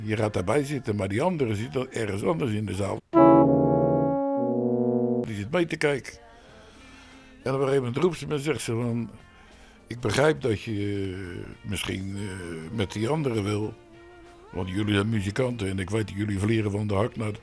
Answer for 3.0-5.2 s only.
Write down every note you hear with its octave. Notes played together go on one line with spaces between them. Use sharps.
D#2 C#3 E3 C#4 E4
C#4
B2 A#3